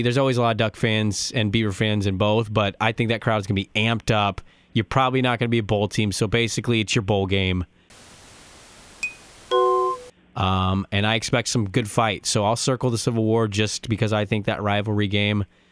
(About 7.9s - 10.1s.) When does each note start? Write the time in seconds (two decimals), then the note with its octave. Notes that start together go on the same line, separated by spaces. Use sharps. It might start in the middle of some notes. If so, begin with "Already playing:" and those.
9.03 D#7
9.51 F#4 B4 C6